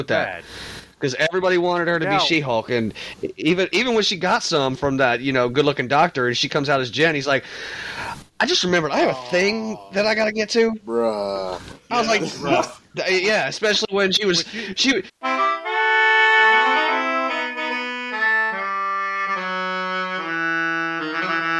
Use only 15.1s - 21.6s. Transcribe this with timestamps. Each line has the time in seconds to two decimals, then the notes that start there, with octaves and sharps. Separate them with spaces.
15.23 C4 E4
15.37 E4 G4
15.65 F#4 A4
16.41 A3
16.52 B3
16.64 C4
16.76 D#4
16.88 C4 E4
17.29 B3 D#4
17.56 B3 D#4
17.70 B3
18.12 A3
18.52 G3
19.27 G3
19.36 F#3
20.18 E3
21.00 D#3
21.13 E3
21.21 F#3
21.27 E3
21.41 E3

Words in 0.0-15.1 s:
with that. Bad. Because everybody wanted her to Now- be She-Hulk, and even even when she got some from that, you know, good-looking doctor, and she comes out as Jen, he's like, "I just remembered, I have a thing that I got to get to." Bruh. I was Yeah, like, it's "Yeah," especially when she was she